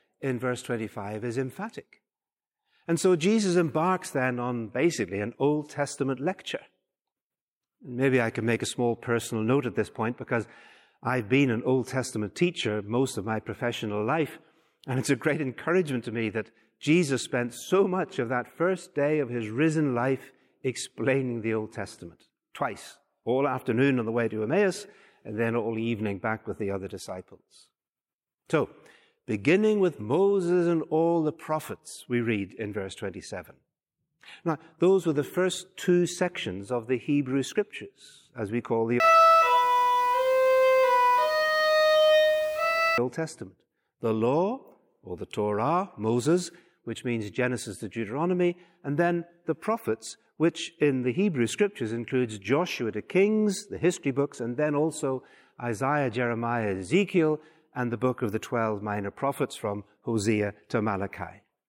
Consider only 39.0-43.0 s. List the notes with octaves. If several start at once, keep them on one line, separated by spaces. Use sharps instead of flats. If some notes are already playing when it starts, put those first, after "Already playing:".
Already playing: E5
B4
C5
B4
D#5
E5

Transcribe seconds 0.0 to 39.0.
in verse 25 is emphatic. And so Jesus embarks then on basically an Old Testament lecture. Maybe I can make a small personal note at this point because I've been an Old Testament teacher most of my professional life. And it's a great encouragement to me that Jesus spent so much of that first day of his risen life explaining the Old Testament twice, all afternoon on the way to Emmaus, and then all evening back with the other disciples. So, beginning with Moses and all the prophets, we read in verse 27. Now, those were the first two sections of the Hebrew scriptures, as we call the